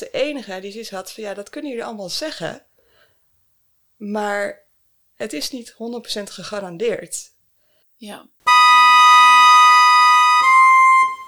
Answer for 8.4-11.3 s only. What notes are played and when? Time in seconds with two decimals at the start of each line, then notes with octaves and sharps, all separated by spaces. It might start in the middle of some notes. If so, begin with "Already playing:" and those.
8.47 B5 D#6
10.43 C6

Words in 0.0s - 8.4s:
de enige die zoiets had van, ja, dat kunnen jullie allemaal zeggen. Maar het is niet 100% gegarandeerd. Ja.